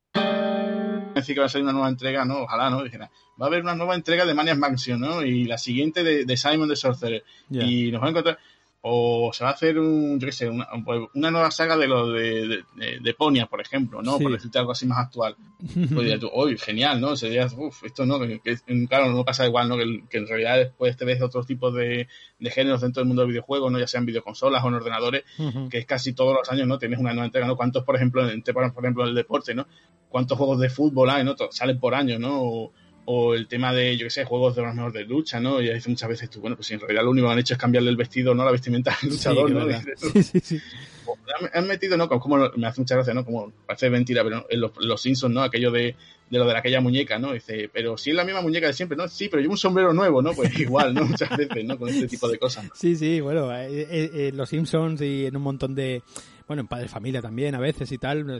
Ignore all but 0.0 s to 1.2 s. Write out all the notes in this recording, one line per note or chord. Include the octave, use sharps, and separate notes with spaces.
G3 A3 G#4 D5 D#5 G5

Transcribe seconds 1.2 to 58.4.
decir que va a salir una nueva entrega, ¿no? Ojalá, ¿no? Dijera, va a haber una nueva entrega de Maniac Mansion, ¿no? Y la siguiente de, Simon the Sorcerer. Y nos va a encontrar o se va a hacer un, yo qué sé, una, pues, una nueva saga de lo de, de, de, Ponia, por ejemplo, ¿no? Por decirte algo así más actual. Pues tú, uy, genial, ¿no? Sería, uff, esto no, que, claro, no pasa igual, ¿no? Que, en realidad después te ves otros tipos de, de géneros dentro del mundo del videojuego, ¿no? Ya sean videoconsolas o en ordenadores, que es casi todos los años, ¿no? Tienes una nueva entrega, ¿no? ¿Cuántos, por ejemplo, en, por ejemplo, el deporte, ¿no? ¿Cuántos juegos de fútbol hay, ¿no? Salen por año, ¿no? o el tema de, yo qué sé, juegos de los mejores de lucha, ¿no? Y dice muchas veces tú, bueno, pues si en realidad lo único que han hecho es cambiarle el vestido, ¿no? La vestimenta al luchador, ¿no? Sí, sí, sí. Han metido, ¿no? Como me hace mucha gracia, ¿no? Como parece mentira, pero en los, los Simpsons, ¿no? Aquello de, de lo de aquella muñeca, ¿no? Dice, pero si es la misma muñeca de siempre, ¿no? Sí, pero llevo un sombrero nuevo, ¿no? Pues igual, ¿no? Muchas veces, ¿no? Con este tipo de cosas. Sí, sí, bueno, eh, eh, eh, los Simpsons y en un montón de, bueno, en Padre Familia también a veces y tal,